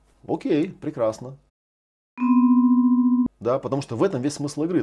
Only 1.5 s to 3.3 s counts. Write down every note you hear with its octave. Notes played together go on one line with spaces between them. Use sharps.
B3 C4